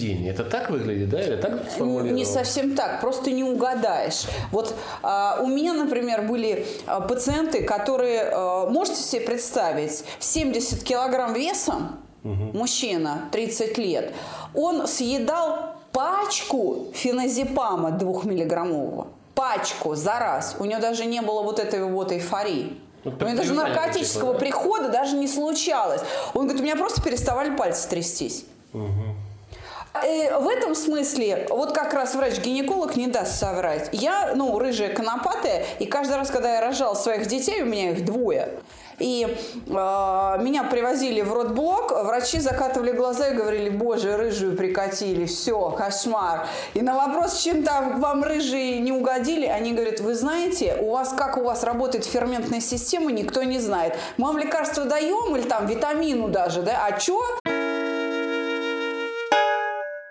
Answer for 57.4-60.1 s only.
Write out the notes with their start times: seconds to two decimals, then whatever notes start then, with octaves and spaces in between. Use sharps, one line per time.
57.46 C#4 E4 A#4
59.32 G#4 D5 F#6 G#6